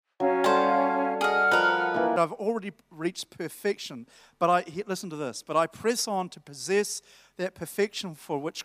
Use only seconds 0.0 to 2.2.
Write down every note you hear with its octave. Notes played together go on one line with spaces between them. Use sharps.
F#3 C#4 F5
G3 A4 C5 F#5 A5
G#4 D#5 F#5 F6
F3 A#4 B4 D#5 A#5
E3 A#3